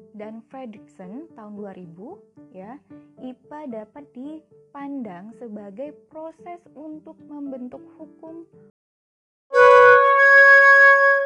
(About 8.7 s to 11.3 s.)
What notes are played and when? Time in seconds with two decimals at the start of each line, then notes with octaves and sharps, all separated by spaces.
9.54 B4 C#5
10.17 G#6